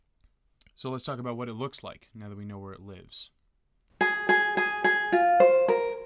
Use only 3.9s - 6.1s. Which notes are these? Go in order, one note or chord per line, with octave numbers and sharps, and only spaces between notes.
G#4
G#4
G#4
G#4
F4
C5
A#4